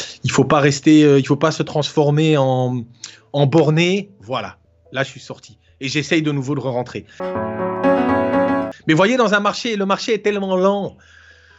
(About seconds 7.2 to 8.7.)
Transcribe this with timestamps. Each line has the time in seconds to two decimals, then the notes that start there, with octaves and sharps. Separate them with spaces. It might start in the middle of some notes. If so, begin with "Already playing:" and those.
Already playing: F#3 C#4
7.35 A2
7.59 F#3
7.84 F#3 C#4
7.97 B3
8.08 A2 C#4
8.33 F#3 C#4
8.48 C#4